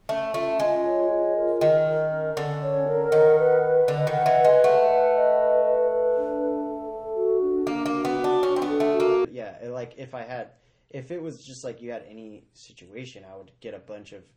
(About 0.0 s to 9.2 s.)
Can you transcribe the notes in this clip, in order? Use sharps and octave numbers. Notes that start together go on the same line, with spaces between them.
A3 C#4
A3 F4
G#3 F4
C#5
F4
A#4
D#3 A#4
A#4
C#4
D3 C#4
C#5
A#4
D#3 F#5
B4
B4
D3 D#5
D#3
F#5
E3
B4
G#3
A3 F#5
B4
D#5
B4
B4
B4
D4
A4
A4
A4
F#4
D4
A#3 D4
A#3
F#4
B3
F#4
D4
C#4 D4
C4
B3
A4
A3
F#4
A#3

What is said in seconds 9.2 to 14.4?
of yeah. Like if I had, if it was just like you had any situation, I would get a bunch of